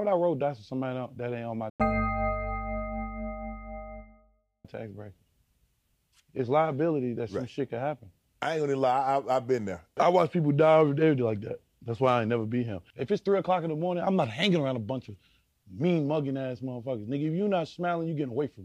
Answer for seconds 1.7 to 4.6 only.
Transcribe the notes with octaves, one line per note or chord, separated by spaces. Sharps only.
G1 A3 D#5 G5 D#6 C7